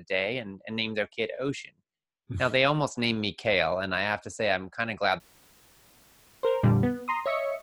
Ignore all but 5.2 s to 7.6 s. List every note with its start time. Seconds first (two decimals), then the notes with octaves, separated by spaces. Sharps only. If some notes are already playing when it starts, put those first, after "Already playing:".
6.43 A#4 C5
6.63 F2 A#2 D3 G3
6.83 B3
7.08 A#5 C6 D#6
7.26 C#5 D#5 E5 C#7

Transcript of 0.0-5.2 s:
a day and, and named their kid Ocean. Now, they almost named me Kale, and I have to say, I'm kind of glad